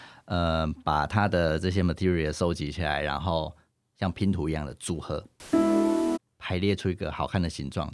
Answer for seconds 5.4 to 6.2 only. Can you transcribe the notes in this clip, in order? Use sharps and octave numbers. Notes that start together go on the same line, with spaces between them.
G#3 B3 D4 E4 F#4 A4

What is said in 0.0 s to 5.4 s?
呃，把它的这些 material 收集起来，然后 像拼图一样的组合